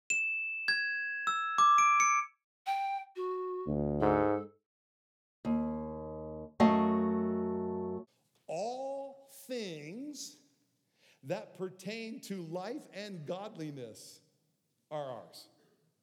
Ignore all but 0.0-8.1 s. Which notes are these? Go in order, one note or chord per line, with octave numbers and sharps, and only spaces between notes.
E7
G#6
E6
D6
D7
C#7
G5
F#4
D2
G#2 A4
D#2
F#2 A3 F#4 D#5 F5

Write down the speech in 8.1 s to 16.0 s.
all things that pertain to life and godliness are ours.